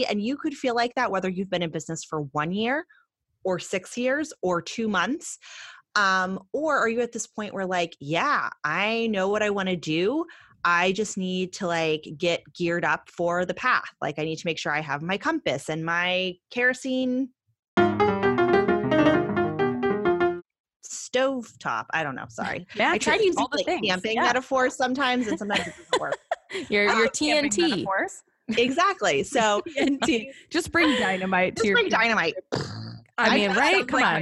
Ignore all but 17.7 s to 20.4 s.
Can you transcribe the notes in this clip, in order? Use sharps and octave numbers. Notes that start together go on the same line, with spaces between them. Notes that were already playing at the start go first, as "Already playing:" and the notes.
G#2 F4
G#2
G#4
G3
B2 G4
B2 F4
F4
G#3 G4
G#3 F4
C3
D#4
D#3 D4
D#4
G#3 F4
G#2
F4
D#3
B2 G4
B2
G4
G#3
F3 F4
F4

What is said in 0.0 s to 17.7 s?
And you could feel like that whether you've been in business for one year or six years or two months. Um, or are you at this point where, like, yeah, I know what I want to do. I just need to like get geared up for the path. Like I need to make sure I have my compass and my kerosene